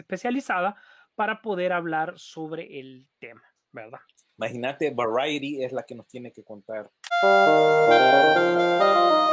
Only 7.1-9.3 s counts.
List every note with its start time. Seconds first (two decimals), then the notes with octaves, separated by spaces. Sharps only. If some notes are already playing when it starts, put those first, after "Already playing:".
Already playing: F5
7.23 G3
7.46 D#3
7.87 A#2 G5
7.99 C3
8.12 C#3
8.23 D#3
8.35 F3 F5
8.58 F5
8.80 G3 D#5
8.95 F4
9.10 D#4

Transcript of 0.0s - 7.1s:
especializada, para poder hablar sobre el tema, ¿verdad? Imagínate, Variety es la que nos tiene que contar